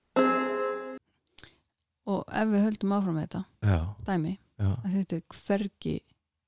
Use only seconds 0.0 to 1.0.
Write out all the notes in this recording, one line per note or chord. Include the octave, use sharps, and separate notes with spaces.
C4 G#4